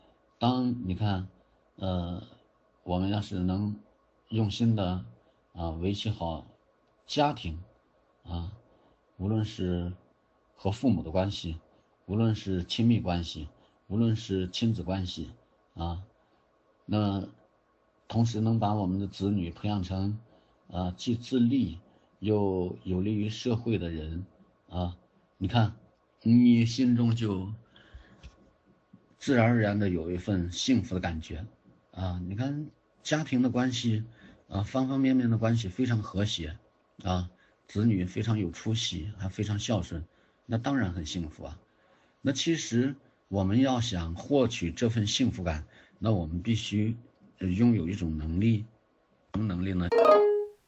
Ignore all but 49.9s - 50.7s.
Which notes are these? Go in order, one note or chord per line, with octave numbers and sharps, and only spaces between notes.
A#4
E5
D#5
G#4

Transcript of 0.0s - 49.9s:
当你看，呃。我们要是能用心的啊维系好家庭啊，无论是和父母的关系无论是亲密关系，无论是亲子关系啊，那同时能把我们的子女培养成啊既自立又有利于社会的人啊，你看，你心中就自然而然的有一份幸福的感觉啊，你看家庭的关系啊，方方面面的关系非常和谐啊。子女非常有出息，还非常孝顺，那当然很幸福啊。那其实我们要想获取这份幸福感，那我们必须拥有一种能力，什么能力呢？